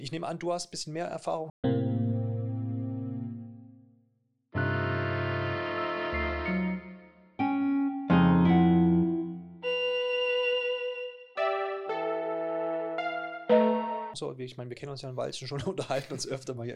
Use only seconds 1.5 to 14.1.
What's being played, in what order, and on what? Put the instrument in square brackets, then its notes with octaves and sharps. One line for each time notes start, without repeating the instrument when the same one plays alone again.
[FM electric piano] A2 C3 A#3 C4
[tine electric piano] G2 C3 F#6 [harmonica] F3 A3 D#4
[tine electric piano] E6
D2 C7
F#3 C#7
[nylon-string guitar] C#4 G5
[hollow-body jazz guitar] F2 [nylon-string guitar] C#3 D#4 G#4
[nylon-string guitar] E4 F4 F#5
[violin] B4 F7
[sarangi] G4 [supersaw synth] D5 E5 E6
[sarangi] E3 [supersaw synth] A4
[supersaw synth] F5
[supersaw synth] A3 [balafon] B4 D#5 [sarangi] A#5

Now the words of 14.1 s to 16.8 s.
So, ich meine, wir kennen uns ja ein Weilchen schon, unterhalten uns öfter mal hier